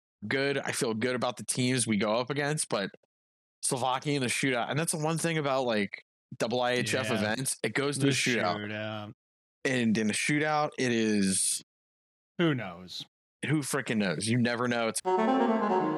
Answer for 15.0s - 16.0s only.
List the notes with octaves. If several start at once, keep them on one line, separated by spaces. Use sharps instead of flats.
F#3
A3
C4
A#3
A3
G#3
F#3
D#3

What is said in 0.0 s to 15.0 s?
Good. I feel good about the teams we go up against, but Slovakia in the shootout, and that's the one thing about like double IHF Yeah. events. It goes to The a shootout, shootout. and in the shootout, it is Who knows? who freaking knows? You never know. It's